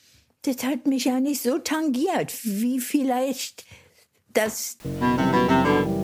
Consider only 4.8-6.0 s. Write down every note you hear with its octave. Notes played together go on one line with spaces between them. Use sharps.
F#1
B2
F#2 C3 E3 G3
B2
F#1 C3
B2 D3
E3 G3